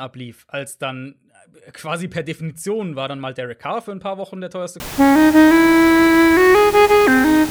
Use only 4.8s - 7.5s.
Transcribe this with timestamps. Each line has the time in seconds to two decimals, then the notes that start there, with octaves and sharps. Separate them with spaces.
4.98 C#4
5.16 D#4
5.33 D#4
5.51 E4
6.37 F#4
6.55 G#4
6.73 G#4
6.89 G#4
7.07 C4
7.24 D#4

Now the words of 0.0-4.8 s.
ablief, als dann äh, quasi per Definition war dann mal Derek Carr für ein paar Wochen der teuerste